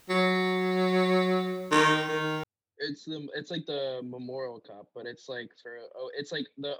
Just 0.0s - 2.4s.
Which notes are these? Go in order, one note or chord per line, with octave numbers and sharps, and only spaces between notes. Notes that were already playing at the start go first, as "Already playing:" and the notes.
F#3
D#3
D#3